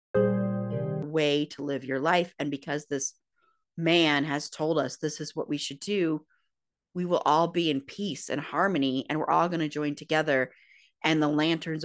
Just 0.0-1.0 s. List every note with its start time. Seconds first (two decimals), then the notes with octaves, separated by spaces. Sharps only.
0.14 A#2 G3 G#4 C5
0.70 C3 D#3 G3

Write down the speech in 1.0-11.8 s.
way to live your life. And because this man has told us this is what we should do, we will all be in peace and harmony and we're all going to join together and the lanterns